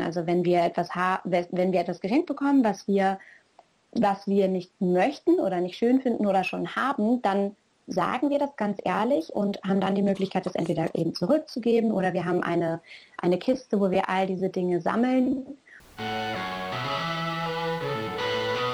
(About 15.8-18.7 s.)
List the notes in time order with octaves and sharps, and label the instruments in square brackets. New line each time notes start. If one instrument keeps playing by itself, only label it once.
[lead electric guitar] A2 [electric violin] F#5
[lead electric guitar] F#2 [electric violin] C#5
[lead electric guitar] B2 [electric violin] E5
[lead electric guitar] C#3
E3
[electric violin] B4
[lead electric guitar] C#3 [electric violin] A4
[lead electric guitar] A2
F#2
[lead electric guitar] A2 [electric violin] B4
[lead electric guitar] B2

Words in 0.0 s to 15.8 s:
Also wenn wir etwas wenn wir etwas geschenkt bekommen, was wir, was wir nicht möchten oder nicht schön finden oder schon haben, dann sagen wir das ganz ehrlich und haben dann die Möglichkeit, das entweder eben zurückzugeben oder wir haben eine, eine Kiste, wo wir all diese Dinge sammeln